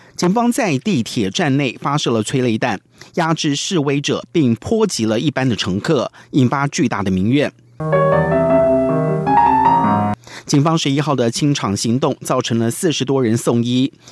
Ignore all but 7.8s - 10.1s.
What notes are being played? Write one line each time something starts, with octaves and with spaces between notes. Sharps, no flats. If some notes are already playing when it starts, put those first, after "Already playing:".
Already playing: D#3
G3 C#5
E2 D5
C3 E5
C#2 E5
C3
D#3
G3
C#2 G#5
A#5
C3 A5
A1 A#5
G#2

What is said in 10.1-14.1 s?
警方十一号的清场行动造成了四十多人送医，